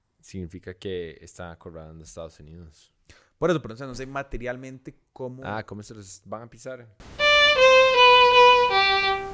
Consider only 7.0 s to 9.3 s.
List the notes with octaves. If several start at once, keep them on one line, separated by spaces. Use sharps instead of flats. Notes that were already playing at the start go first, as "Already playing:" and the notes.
D5
C5
B4
B4
G4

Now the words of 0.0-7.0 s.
Significa que está acorralando a Estados Unidos. Por eso, pero o sea, no sé materialmente cómo. Ah, ¿cómo se los van a pisar?